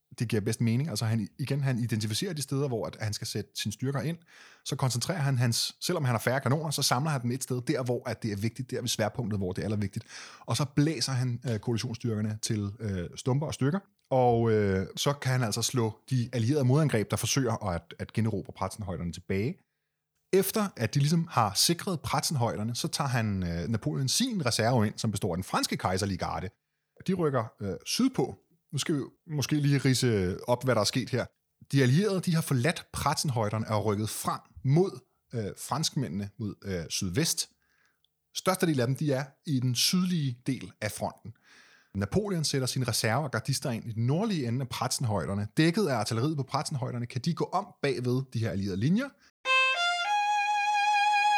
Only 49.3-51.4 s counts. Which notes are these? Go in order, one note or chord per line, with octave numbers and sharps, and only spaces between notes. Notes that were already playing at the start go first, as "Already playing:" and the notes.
C5
F5
G#5